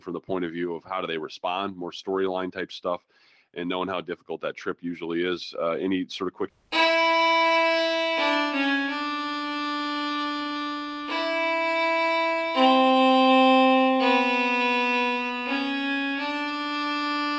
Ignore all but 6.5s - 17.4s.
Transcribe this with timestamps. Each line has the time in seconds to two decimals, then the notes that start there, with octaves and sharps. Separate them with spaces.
6.72 E4
8.17 D4
8.54 C#4
8.90 D4
11.09 E4
12.54 C4
14.01 B3
15.46 C#4
16.19 D4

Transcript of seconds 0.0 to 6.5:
from the point of view of how do they respond, more storyline type stuff, and knowing how difficult that trip usually is. Uh, any sort of quick